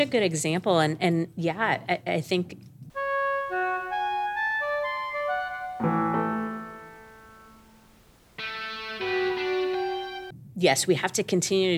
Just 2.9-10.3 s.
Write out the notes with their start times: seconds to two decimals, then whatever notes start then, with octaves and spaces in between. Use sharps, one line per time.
2.96 C#5
3.51 F#4
3.91 G#5
4.36 A5
4.61 D5
4.84 C6
5.14 D5
5.28 F#5
5.80 A2 E3
6.14 A3
8.40 A3
9.01 F#4 G4 B4
9.37 D4
9.74 G5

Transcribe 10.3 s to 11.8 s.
yes, we have to continue